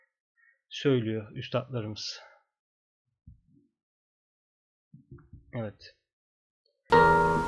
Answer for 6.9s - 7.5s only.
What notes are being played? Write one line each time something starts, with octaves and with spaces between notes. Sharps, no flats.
E2 A#4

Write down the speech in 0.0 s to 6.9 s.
söylüyor üstadlarımız. Evet.